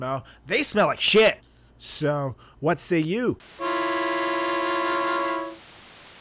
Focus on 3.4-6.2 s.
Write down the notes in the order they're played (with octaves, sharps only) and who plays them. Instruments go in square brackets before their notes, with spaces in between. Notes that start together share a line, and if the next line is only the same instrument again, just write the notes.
[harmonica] E4 F4 C#5